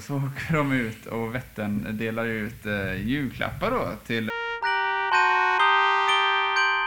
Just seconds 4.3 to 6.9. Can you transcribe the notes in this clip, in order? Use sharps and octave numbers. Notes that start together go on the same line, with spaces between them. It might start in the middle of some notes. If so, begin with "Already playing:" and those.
Already playing: A#4
G4 A#5 F#6 A#6 D7 F#7
F#4 A5 C6 G6 A#6 D#7
G4 A#5 D#6 G6 C7 G7
D#6 A6 D7 G7
C6 G6 D7 F#7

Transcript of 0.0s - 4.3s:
så åker de ut och vätten delar ut eh, julklappar då till